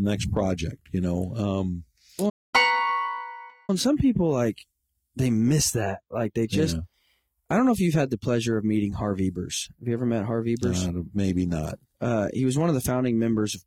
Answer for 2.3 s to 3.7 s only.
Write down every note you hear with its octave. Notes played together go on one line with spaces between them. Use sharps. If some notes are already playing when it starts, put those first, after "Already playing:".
B4 A#5 C#6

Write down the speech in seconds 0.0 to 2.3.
next project. You know, um, Well,